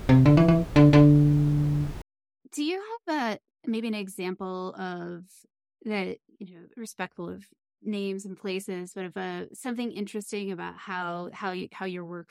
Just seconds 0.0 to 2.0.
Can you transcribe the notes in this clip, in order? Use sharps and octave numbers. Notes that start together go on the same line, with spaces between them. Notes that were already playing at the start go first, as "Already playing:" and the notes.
C3
D3
E3
E3
D3
D3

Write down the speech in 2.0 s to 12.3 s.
Do you have a maybe an example of that, you know, respectful of names and places, but of a something interesting about how how you, how your work